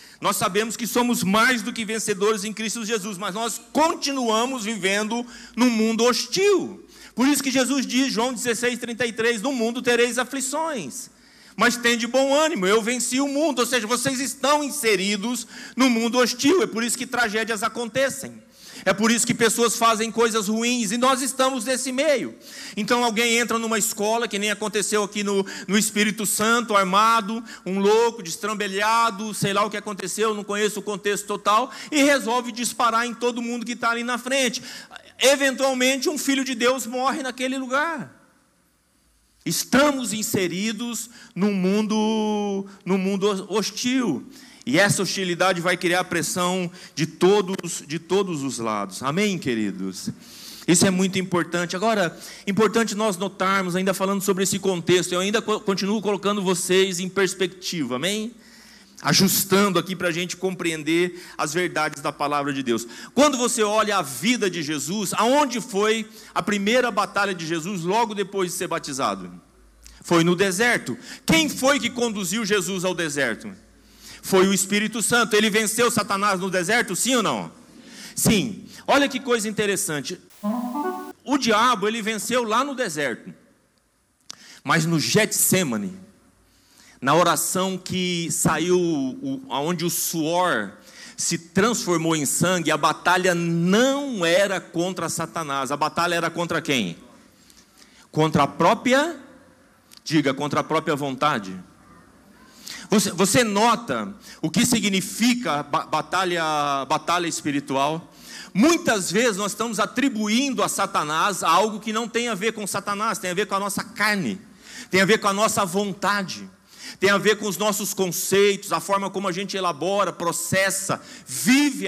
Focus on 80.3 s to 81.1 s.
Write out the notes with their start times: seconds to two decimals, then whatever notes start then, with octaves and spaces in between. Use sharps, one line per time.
80.44 G#3
80.50 A3
80.53 B3
80.64 B3
80.74 D4
80.83 F#4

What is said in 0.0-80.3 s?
nós sabemos que somos mais do que vencedores em Cristo Jesus, mas nós continuamos vivendo num mundo hostil. Por isso que Jesus diz, João 16, 33, no mundo tereis aflições. Mas tem de bom ânimo, eu venci o mundo. Ou seja, vocês estão inseridos no mundo hostil. É por isso que tragédias acontecem. É por isso que pessoas fazem coisas ruins e nós estamos nesse meio. Então alguém entra numa escola, que nem aconteceu aqui no, no Espírito Santo, armado, um louco, destrambelhado, sei lá o que aconteceu, não conheço o contexto total, e resolve disparar em todo mundo que está ali na frente. Eventualmente, um filho de Deus morre naquele lugar. Estamos inseridos num mundo, num mundo hostil. E essa hostilidade vai criar pressão de todos, de todos os lados. Amém, queridos? Isso é muito importante. Agora, importante nós notarmos, ainda falando sobre esse contexto, eu ainda continuo colocando vocês em perspectiva, amém? ajustando aqui para a gente compreender as verdades da palavra de Deus. Quando você olha a vida de Jesus, aonde foi a primeira batalha de Jesus logo depois de ser batizado? Foi no deserto. Quem foi que conduziu Jesus ao deserto? Foi o Espírito Santo. Ele venceu Satanás no deserto, sim ou não? Sim. Olha que coisa interessante.